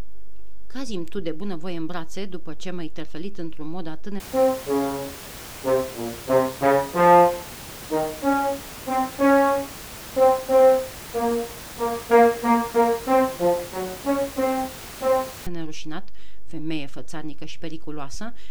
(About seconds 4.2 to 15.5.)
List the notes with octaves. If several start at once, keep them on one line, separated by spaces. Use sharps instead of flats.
C4
C#3
C3
A#2
C3
C#3
F3
D#3
C#4
C4
C#4
C4
C4
A#3
A#3
A#3
A#3
A#3
C4
F3
F#3
C#4
C4
C4